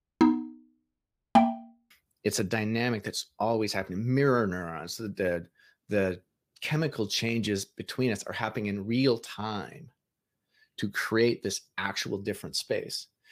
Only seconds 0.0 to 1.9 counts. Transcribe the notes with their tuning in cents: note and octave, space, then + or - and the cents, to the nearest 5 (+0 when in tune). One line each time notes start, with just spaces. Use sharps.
B3 +0 D#4 +0
A#3 +0 E5 +0 G5 -10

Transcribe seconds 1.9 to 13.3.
it's a dynamic that's always happening. Mirror neurons the, the the chemical changes between us are happening in real time to create this actual different space